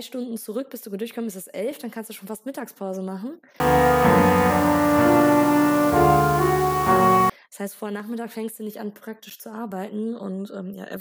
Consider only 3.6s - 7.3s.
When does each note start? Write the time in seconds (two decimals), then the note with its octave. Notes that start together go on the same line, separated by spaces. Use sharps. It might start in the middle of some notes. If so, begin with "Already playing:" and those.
Already playing: D2 D3 F3 A#3 B3
4.02 F#2 D3 F3 A#3
4.50 D4
4.98 B2 A#3 F4
5.44 D4
5.92 D2 D3 G#3 F4
6.39 F#4
6.86 A#2 F#3 A#3 F#4